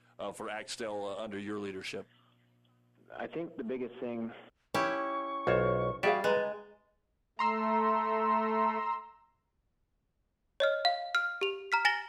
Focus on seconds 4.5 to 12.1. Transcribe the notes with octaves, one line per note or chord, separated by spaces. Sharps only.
C#4 E4 G4 C#6
B1 F4 C5 C#5
G3 F#4 G#4 D5 E5 F5 A6
G#3 B4 A#5
A3 A#5 C6 E6
C#5 D#5 F6
F5
F6
G4 F7
A#5 F6 B6
G#5 A6 A#6 E7 F#7 G7